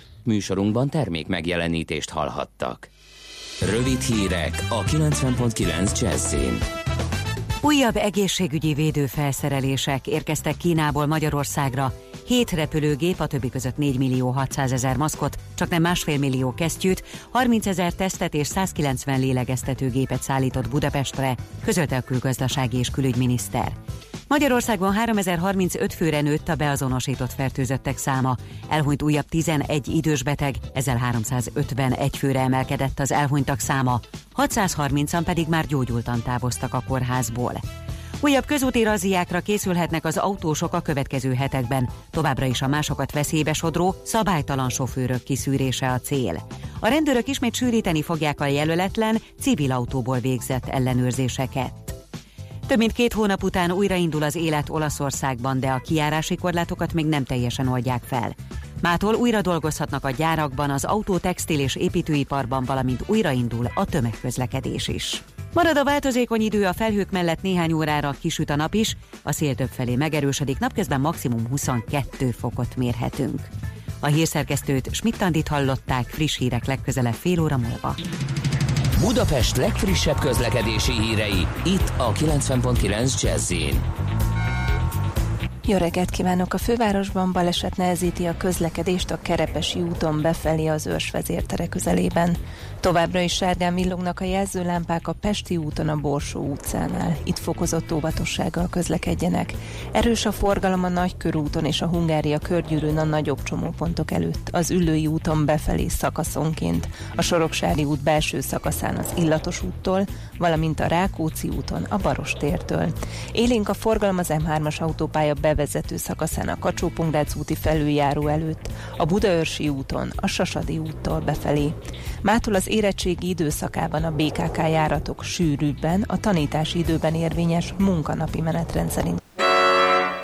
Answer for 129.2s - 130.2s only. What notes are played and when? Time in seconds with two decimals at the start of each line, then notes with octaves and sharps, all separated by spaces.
129.39 F#2 D3 F#3 E5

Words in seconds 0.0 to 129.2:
Műsorunkban termék megjelenítést hallhattak. Rövid hírek a 90.9 Jazzin. Újabb egészségügyi védőfelszerelések érkeztek Kínából Magyarországra. Hét repülőgép, a többi között 4 millió 600 ezer maszkot, csak nem másfél millió kesztyűt, 30 ezer tesztet és 190 lélegeztetőgépet szállított Budapestre, közölte a külgazdasági és külügyminiszter. Magyarországon 3035 főre nőtt a beazonosított fertőzöttek száma. Elhunyt újabb 11 idős beteg, ezzel 351 főre emelkedett az elhunytak száma, 630-an pedig már gyógyultan távoztak a kórházból. Újabb közúti razziákra készülhetnek az autósok a következő hetekben. Továbbra is a másokat veszélybe sodró, szabálytalan sofőrök kiszűrése a cél. A rendőrök ismét sűríteni fogják a jelöletlen, civil autóból végzett ellenőrzéseket. Több mint két hónap után újraindul az élet Olaszországban, de a kiárási korlátokat még nem teljesen oldják fel. Mától újra dolgozhatnak a gyárakban, az autó, textil és építőiparban, valamint újraindul a tömegközlekedés is. Marad a változékony idő a felhők mellett néhány órára kisüt a nap is, a szél többfelé megerősödik, napközben maximum 22 fokot mérhetünk. A hírszerkesztőt Schmidt-Tandit hallották, friss hírek legközelebb fél óra múlva. Budapest legfrissebb közlekedési hírei, itt a 90.9 jazz jó reggelt kívánok! A fővárosban baleset nehezíti a közlekedést a Kerepesi úton befelé az őrs vezértere közelében. Továbbra is sárgán villognak a jelzőlámpák a Pesti úton a Borsó utcánál. Itt fokozott óvatossággal közlekedjenek. Erős a forgalom a Nagykörúton és a Hungária körgyűrűn a nagyobb csomópontok előtt. Az Üllői úton befelé szakaszonként, a Soroksári út belső szakaszán az Illatos úttól, valamint a Rákóczi úton a Barostértől. Élénk a forgalom az M3-as autópálya be bevezető szakaszán a kacsó úti felüljáró előtt, a Budaörsi úton, a Sasadi úttól befelé. Mától az érettségi időszakában a BKK járatok sűrűbben, a tanítási időben érvényes munkanapi menetrend szerint